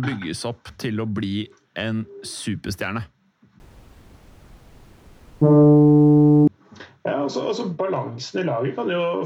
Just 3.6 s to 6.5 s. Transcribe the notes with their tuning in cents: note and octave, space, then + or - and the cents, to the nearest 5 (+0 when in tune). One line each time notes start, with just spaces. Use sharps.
D3 +20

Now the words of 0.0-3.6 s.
bygges opp til å bli en superstjerne.